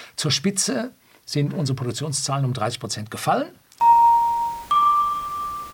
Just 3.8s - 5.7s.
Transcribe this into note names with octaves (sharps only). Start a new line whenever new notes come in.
A#5
D6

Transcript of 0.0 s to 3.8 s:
Zur Spitze sind unsere Produktionszahlen um 30 Prozent gefallen.